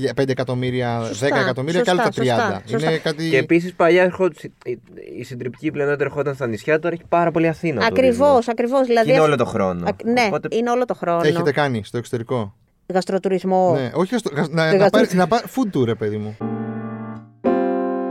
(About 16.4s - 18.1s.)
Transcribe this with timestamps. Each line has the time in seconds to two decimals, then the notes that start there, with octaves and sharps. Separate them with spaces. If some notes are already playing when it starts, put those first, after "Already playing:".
Already playing: A#2 A3 D4 G4
17.44 G3 C4 F4